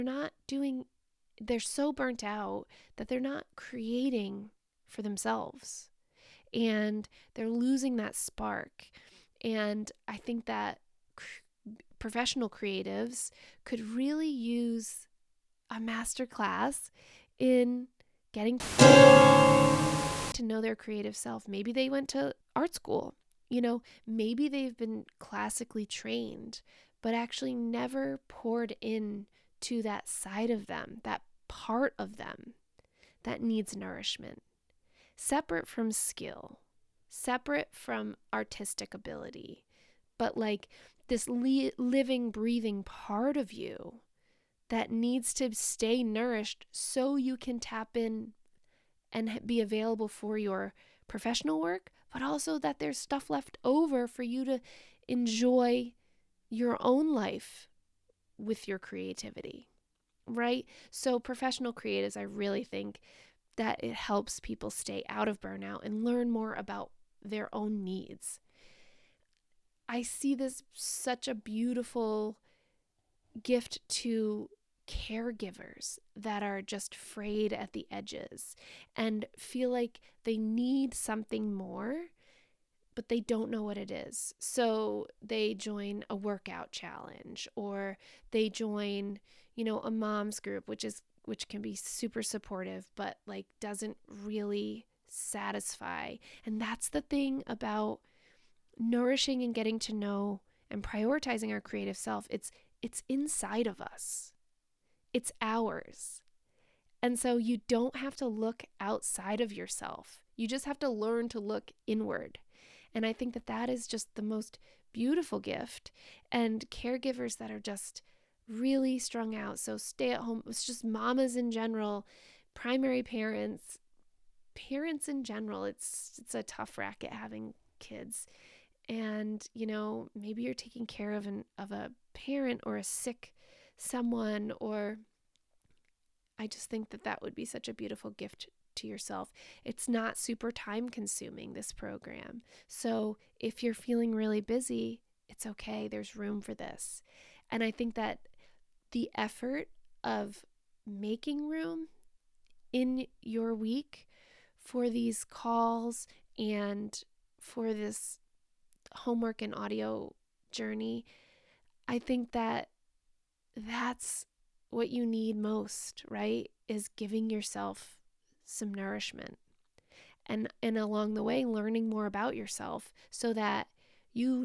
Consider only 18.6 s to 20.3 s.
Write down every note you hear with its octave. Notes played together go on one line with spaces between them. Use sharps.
A2 D3 D#3 C#4 C5 C#5